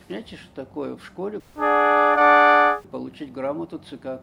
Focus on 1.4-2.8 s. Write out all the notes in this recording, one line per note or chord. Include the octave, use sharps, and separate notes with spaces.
D4 G#4 D5 F#5
D4 G#4 D5 F#5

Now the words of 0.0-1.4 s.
понимаете, что такое в школе